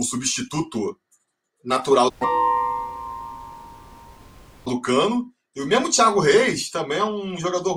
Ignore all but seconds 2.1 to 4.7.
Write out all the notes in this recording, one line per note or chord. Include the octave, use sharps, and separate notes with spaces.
A5 A#5 C6 D6